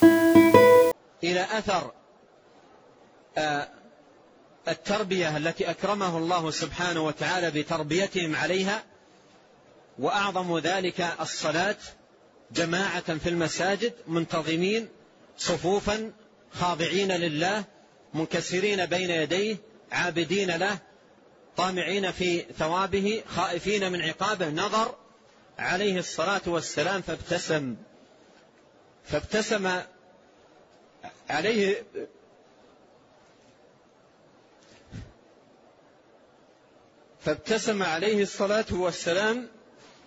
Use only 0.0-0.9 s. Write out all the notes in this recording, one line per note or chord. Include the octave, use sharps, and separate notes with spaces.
E4
E4
B4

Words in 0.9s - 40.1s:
إلى أثر آه، التربية التي أكرمه الله سبحانه وتعالى بتربيتهم عليها وأعظم ذلك الصلاة جماعة في المساجد منتظمين صفوفا خاضعين لله منكسرين بين يديه عابدين له طامعين في ثوابه خائفين من عقابه. نظر عليه الصلاة والسلام فابتسم فابتسم عليه فابتسم عليه الصلاة والسلام